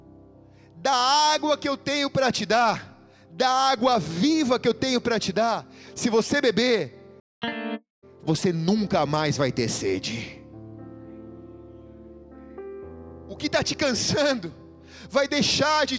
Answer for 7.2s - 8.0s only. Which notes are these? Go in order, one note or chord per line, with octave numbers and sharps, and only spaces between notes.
A3 A#3 D4